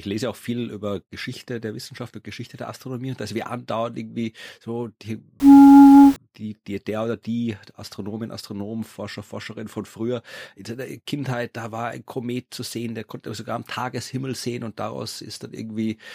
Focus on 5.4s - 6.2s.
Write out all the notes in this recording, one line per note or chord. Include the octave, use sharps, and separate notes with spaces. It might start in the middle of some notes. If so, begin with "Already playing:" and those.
C#4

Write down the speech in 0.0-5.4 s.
lese auch viel über Geschichte der Wissenschaft und Geschichte der Astronomie und dass wir andauernd irgendwie so die